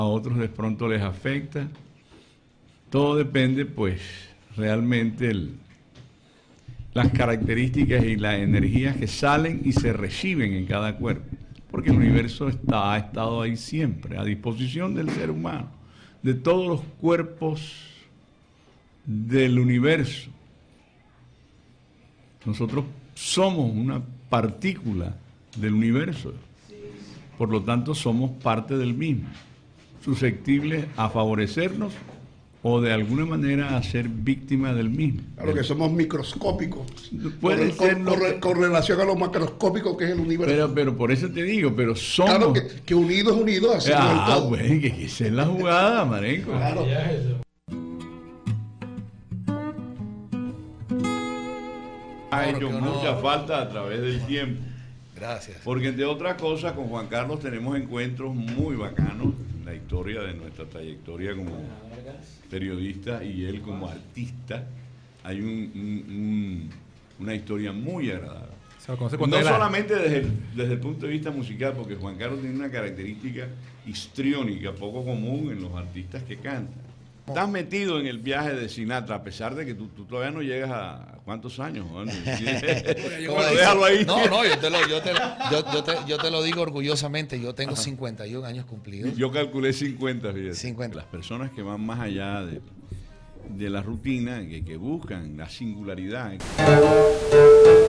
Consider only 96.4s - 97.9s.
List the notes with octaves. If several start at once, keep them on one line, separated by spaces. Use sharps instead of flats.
D#3
D3
D#3
D3
E3